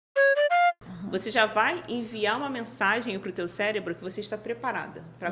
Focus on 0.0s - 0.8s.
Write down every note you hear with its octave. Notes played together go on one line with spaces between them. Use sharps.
C#5
D5
F5